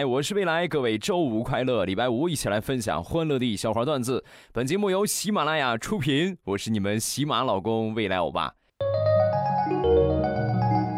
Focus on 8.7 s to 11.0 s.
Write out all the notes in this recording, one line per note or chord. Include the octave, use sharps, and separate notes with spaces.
G#2 C#5
D#5
D#3
D#5
F#3 F#5
C#3 G#5
F#3 G#5
F#5
D#4 F#4
D#2 A#4
C#3 C#5
D#5
G#3
F#5
A#2 F#5
F#5
F#3
G#5
D#4 F#5